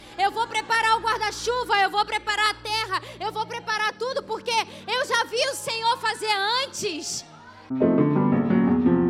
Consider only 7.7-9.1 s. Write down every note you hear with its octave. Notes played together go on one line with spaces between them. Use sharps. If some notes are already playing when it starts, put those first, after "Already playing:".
Already playing: C3
F3 A3 C4 D#4
D3
G3 B3 D4
A#1
A#2 F#3
E2
C3 F3